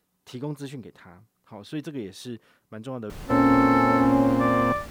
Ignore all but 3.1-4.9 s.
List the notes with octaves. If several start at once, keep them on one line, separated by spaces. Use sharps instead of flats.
A#2 C4 C#4 A4
D5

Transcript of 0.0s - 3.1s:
提供资讯给他。好，所以这个也是蛮重要的。